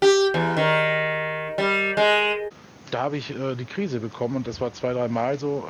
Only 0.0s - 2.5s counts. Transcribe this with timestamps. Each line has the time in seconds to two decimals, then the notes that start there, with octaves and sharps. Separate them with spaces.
0.02 G4
0.34 E2
0.57 D#3
1.58 G3
1.97 G#3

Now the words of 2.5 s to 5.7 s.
da habe ich äh, die Krise bekommen und das war zwei, drei Mal so.